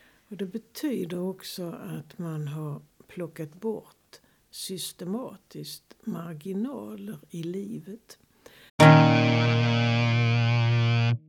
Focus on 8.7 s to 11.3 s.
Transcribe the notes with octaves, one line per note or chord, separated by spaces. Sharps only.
A#2 D#3 C#4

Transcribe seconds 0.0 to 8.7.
Och det betyder också att man har plockat bort systematiskt marginaler i livet.